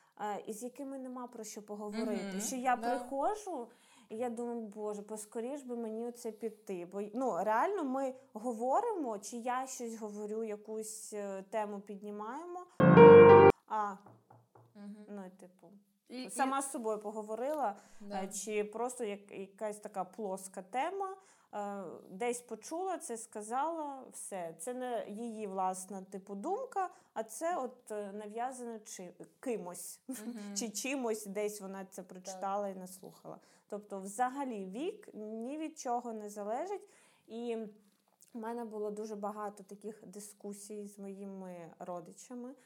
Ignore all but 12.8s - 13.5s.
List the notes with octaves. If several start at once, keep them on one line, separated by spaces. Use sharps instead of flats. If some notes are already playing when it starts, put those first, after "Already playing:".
Already playing: G1 G2 F3 C5
A#4
G4